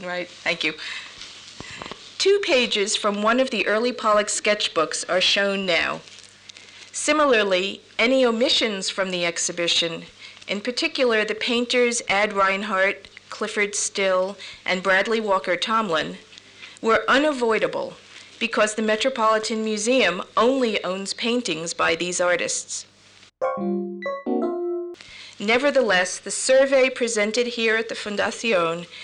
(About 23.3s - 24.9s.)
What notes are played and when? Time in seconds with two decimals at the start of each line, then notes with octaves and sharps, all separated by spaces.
23.42 C5 D5 F5 G5 C#6
23.57 G3 F4
24.02 C#5 B6
24.26 A#3 C4 D4 F#4
24.42 F4 E5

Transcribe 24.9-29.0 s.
Nevertheless, the survey presented here at the Fundación